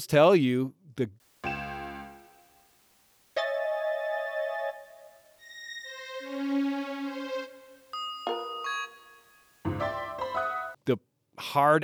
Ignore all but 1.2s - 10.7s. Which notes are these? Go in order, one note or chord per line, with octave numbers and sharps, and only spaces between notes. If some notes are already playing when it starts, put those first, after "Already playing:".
C#2 G5 E7
C#5 D#5 E5 G#5 A6
A#6
C5
C#4
C5
D#6
F4 A#4 B4
C#6 G#6
C#2 G#2
D5 E5 G5 C6 A6
C5 B5
E5 F#5 D#6 F#6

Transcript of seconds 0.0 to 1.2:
tell you the